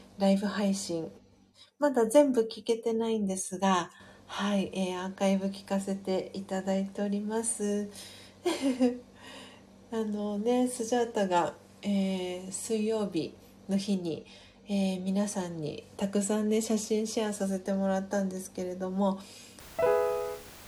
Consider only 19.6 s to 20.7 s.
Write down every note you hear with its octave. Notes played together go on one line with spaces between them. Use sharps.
G#4 B4 E5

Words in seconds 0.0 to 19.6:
ライブ配信、まだ全部聞けてないんですが、はい、えー、アーカイブ聞かせていただいております。あのね、スジャータが、えー、水曜日の日に、えー、皆さんにたくさんね写真シェアさせてもらったんですけれども